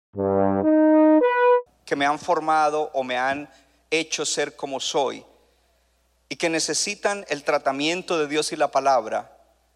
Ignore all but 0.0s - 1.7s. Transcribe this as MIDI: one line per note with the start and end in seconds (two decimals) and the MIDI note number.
0.17 0.62 43
0.63 1.18 63
1.20 1.54 71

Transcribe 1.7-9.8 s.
que me han formado o me han hecho ser como soy y que necesitan el tratamiento de Dios y la palabra,